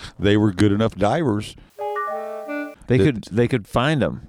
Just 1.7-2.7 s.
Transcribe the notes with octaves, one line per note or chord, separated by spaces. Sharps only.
G#4 D5 G#5
D6 F#6 A#6
A3 D#5 G5
D4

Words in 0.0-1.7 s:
they were good enough divers.